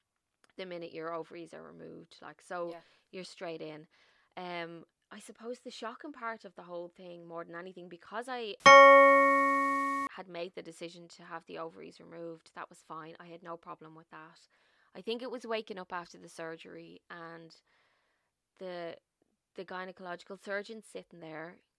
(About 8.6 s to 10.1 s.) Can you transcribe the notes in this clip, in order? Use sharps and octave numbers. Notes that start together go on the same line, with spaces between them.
C#4 C#6 A#6 C#7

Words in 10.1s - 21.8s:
had made the decision to have the ovaries removed, that was fine. I had no problem with that. I think it was waking up after the surgery and the the gynecological surgeon sitting there